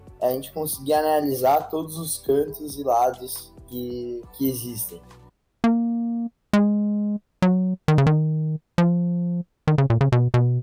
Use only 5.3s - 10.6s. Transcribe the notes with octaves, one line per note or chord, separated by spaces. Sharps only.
A#3
G#3
F#3
D#3
C#3
D#3
F3
D#3
C#3
A#2
C#3
B2
B2